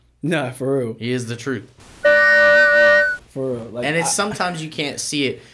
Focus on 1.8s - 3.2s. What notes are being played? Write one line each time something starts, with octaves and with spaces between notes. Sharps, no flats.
D5 F#6 A#6